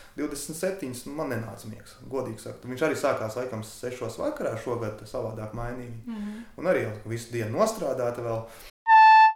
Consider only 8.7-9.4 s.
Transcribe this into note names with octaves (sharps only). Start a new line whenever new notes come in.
A5